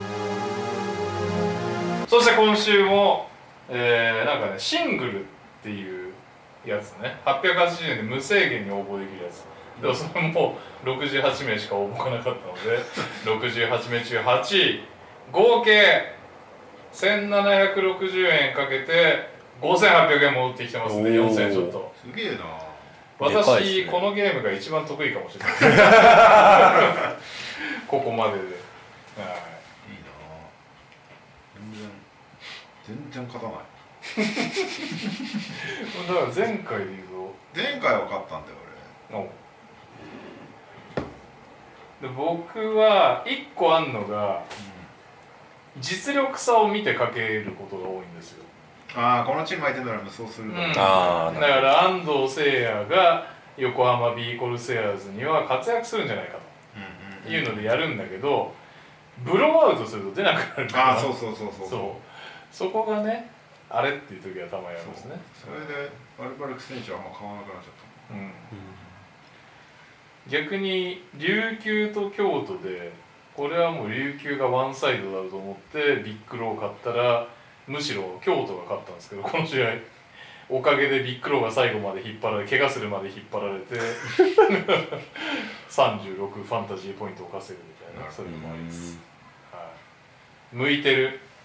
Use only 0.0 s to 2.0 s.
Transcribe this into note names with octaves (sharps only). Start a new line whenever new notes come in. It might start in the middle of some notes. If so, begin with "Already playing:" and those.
Already playing: G#2 G3 G#4
A#2 G3
G2 F3 G#3
A#2 F3 G#3 F4